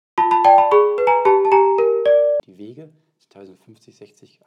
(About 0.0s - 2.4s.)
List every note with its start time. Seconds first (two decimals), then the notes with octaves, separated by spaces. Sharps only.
0.18 F4 A5 B5
0.31 A5 B5
0.44 D5 G5 A5
0.58 A5 B5
0.71 G#4 B5 C#6
0.98 B4
1.07 G#5 A#5
1.25 G4 A5 B5
1.45 A5
1.52 G4 G#5 A#5
1.78 A#4
2.06 D5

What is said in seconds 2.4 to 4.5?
die Wege sind teilweise 50, 60,